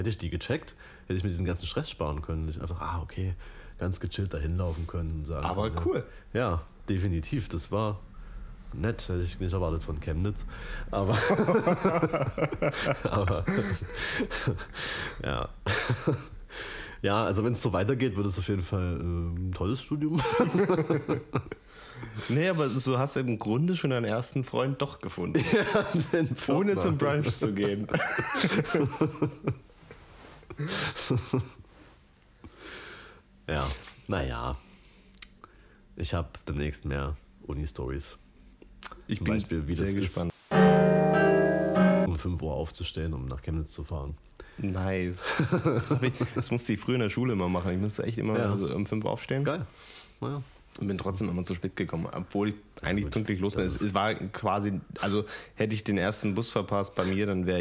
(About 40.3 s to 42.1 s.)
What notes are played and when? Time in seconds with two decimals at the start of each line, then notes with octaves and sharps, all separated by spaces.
40.51 D#2 D#3 F#3 F#4 A4
41.13 E4 G4
41.74 E2 C3 F#3 D#4 F#4